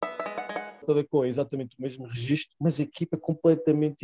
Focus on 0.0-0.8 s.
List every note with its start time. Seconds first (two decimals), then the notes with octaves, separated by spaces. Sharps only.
0.03 B3 E5
0.20 E5
0.26 G#3
0.38 F#5
0.49 G#3
0.56 F#5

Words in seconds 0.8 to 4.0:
Telecom, é exatamente o mesmo registro, mas a equipa completamente